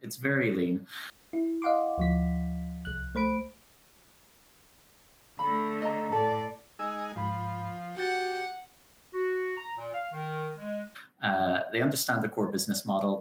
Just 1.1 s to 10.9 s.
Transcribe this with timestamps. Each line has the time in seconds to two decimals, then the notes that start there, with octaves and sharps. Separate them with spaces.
1.33 E4
1.62 D#5 F5 F#5 C6 D6
1.98 D2 F3 B6
2.85 C2 F#6
3.15 A3 C5 B5 D7
5.39 D3 A3 B5
5.82 D#5 A#5
6.12 A2 A4 D5
6.79 G#3 D#4 G#4 E6
7.16 C#2 G#2 F3 B5
7.97 F#4 G4 F#5 G6 A6
9.14 F#4
9.57 A#5
9.77 A#2
9.94 F5
10.13 D#3
10.58 G#3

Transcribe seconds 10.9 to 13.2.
Uh, they understand the core business model.